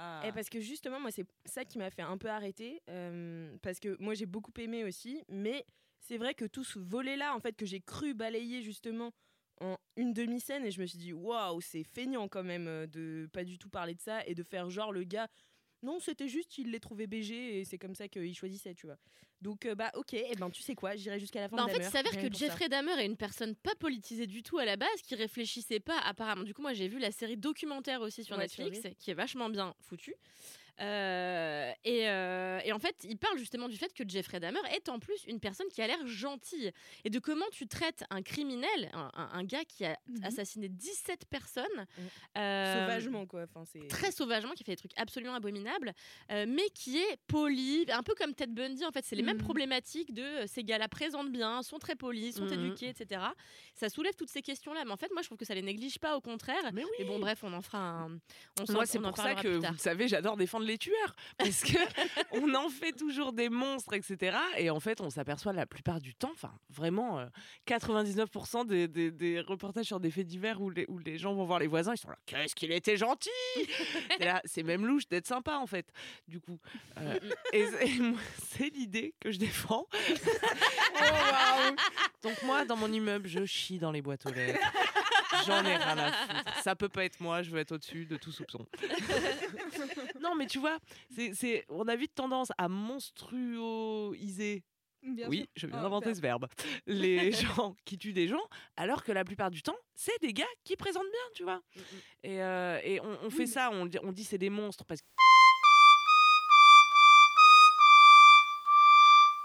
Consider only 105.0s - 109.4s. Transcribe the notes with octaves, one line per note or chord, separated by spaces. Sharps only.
C6
D6
D#6
D6
D6
D#6
D6
D6